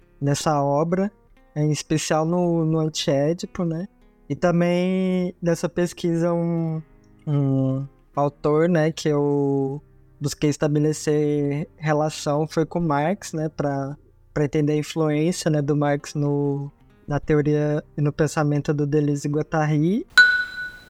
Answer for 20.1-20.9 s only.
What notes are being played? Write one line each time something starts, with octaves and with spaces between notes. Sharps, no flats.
F#6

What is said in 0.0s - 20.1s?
nessa obra, em especial no, no Antiédipo, né? E também nessa pesquisa um, um autor né, que eu busquei estabelecer relação foi com Marx, né, para entender a influência né, do Marx no, na teoria e no pensamento do Deleuze e Guattari.